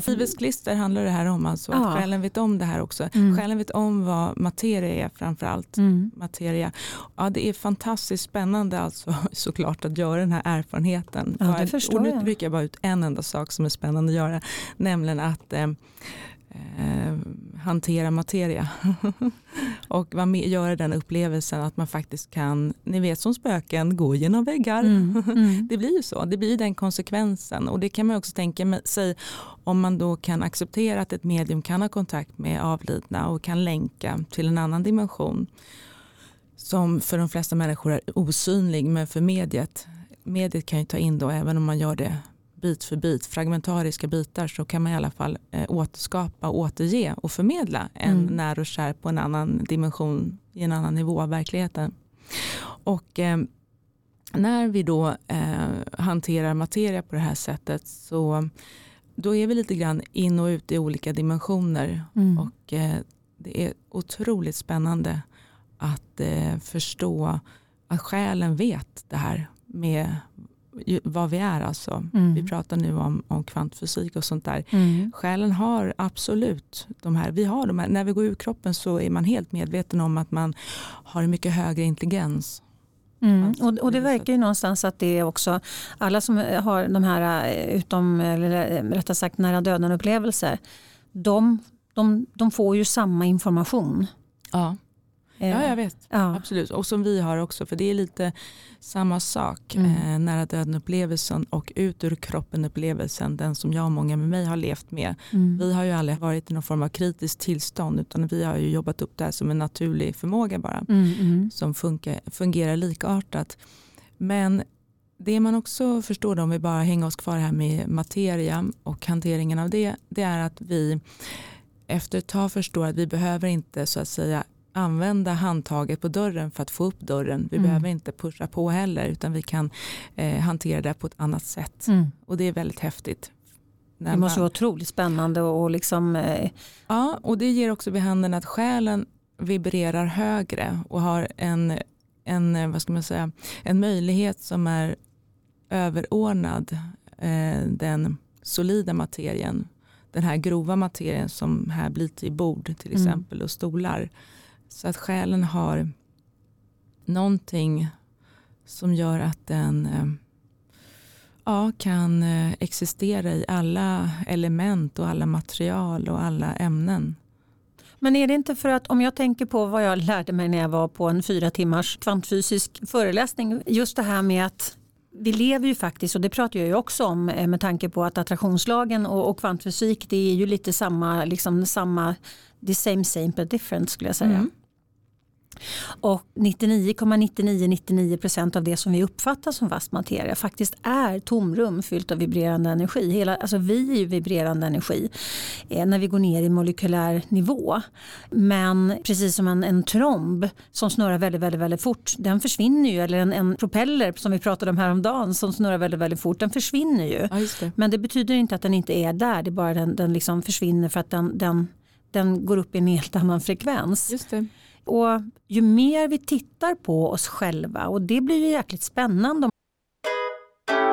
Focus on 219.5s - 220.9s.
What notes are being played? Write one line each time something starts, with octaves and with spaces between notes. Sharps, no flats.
G#4 B4 D#5
A3 C#4 E4 G4